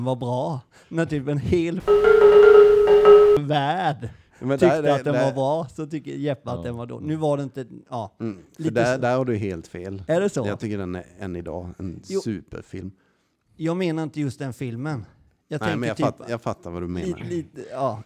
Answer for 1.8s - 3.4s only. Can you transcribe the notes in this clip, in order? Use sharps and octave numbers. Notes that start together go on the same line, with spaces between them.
G#4
A4
G#4
G#4
A4
G#4
G#4
G#4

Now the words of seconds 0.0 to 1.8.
var bra. När typ en hel